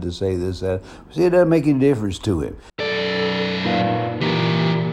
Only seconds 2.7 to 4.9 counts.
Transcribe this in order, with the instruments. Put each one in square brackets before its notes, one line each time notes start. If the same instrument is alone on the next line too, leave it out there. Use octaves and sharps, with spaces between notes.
[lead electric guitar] F#2 D5 [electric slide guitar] A4
[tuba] A#2 [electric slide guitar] D#4 B4 F5
[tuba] A#2 [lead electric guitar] E3 A#4 [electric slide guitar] G4